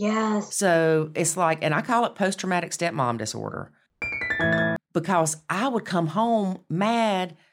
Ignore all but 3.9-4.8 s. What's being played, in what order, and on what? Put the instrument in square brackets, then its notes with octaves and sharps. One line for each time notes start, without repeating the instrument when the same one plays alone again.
[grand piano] D7
C#7
B6
A6
A2 E3 G#6
A6
G#6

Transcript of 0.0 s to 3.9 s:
Yes. So it's like, and I call it post traumatic stepmom disorder